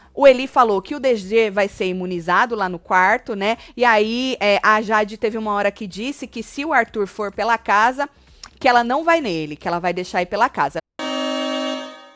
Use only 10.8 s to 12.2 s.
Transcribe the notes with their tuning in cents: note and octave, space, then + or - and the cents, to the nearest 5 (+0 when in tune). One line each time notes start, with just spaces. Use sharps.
C4 +0 D#4 +0 C#5 +40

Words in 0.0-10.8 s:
o Eli falou que o DG vai ser imunizado lá no quarto, né? E aí é, a Jade teve uma hora que disse que se o Arthur for pela casa, que ela não vai nele, que ela vai deixar ir pela casa.